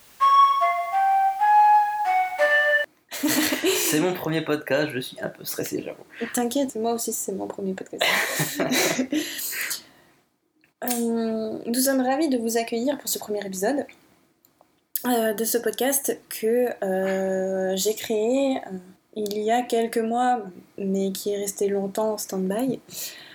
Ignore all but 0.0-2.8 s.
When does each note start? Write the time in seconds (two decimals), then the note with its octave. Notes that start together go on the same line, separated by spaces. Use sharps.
0.21 C#6
0.61 F5
0.92 G5
1.40 G#5
2.05 F#5
2.39 D5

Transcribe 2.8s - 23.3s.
c'est mon premier podcast, je suis un peu stressé, j'avoue. T'inquiète, moi aussi c'est mon premier podcast. Euh, nous sommes ravis de vous accueillir pour ce premier épisode. Euh, de ce podcast que euh, j'ai créé euh, il y a quelques mois, mais qui est resté longtemps en stand-by.